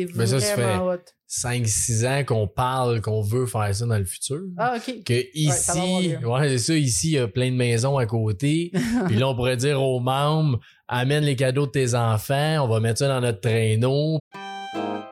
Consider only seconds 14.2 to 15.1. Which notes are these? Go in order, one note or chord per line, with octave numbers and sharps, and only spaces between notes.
G3 G5
G#2 A#3 E4 C5 D#5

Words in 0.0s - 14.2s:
vraiment hot. 5-6 ans qu'on parle qu'on veut faire ça dans le futur. Ah, OK. Que ici, ouais, c'est ça, ici, il y a plein de maisons à côté. puis là, on pourrait dire aux membres, amène les cadeaux de tes enfants, on va mettre ça dans notre traîneau,